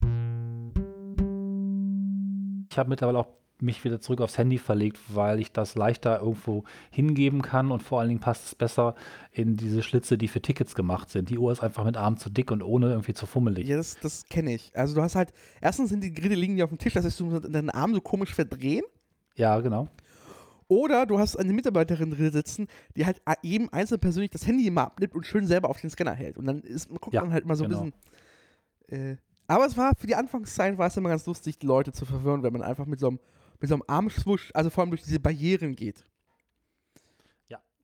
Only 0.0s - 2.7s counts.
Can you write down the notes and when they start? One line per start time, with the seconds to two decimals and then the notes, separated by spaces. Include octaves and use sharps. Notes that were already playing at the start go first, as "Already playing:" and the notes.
0.02 A#2
0.76 G3
1.18 G3